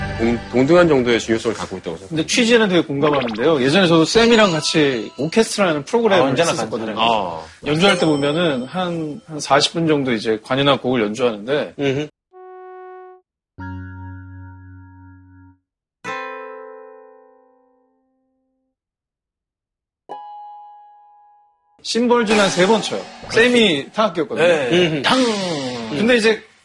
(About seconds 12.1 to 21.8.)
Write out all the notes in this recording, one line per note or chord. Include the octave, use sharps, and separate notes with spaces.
F#4
F#2 C#4 A#5 F6 F#6 G#6
C4 A4 B4
G#5 B5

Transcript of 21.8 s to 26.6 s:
심벌즈는 한 세 번 쳐요. 쌤이 타악기였거든요. 네. 당 근데 이제